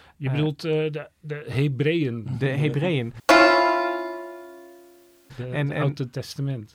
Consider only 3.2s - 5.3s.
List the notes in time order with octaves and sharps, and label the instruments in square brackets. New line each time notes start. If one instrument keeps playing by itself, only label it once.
[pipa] C#4 E4 F4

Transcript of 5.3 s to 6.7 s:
En- het Oude Testament.